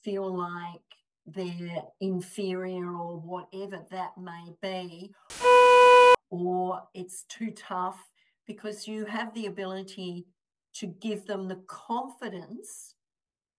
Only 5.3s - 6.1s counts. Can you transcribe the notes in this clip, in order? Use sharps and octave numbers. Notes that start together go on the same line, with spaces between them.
B4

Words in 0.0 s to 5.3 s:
feel like they're inferior or whatever that may be,